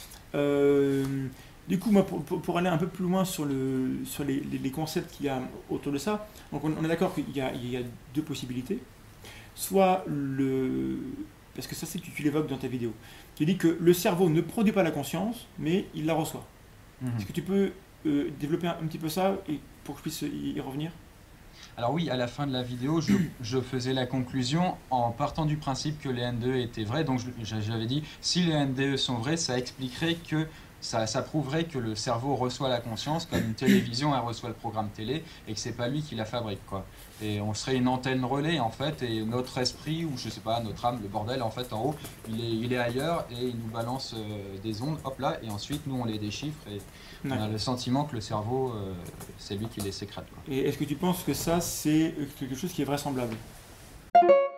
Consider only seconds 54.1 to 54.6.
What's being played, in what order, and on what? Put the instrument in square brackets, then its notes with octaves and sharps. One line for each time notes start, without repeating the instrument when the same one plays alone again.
[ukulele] F5
F4
C#5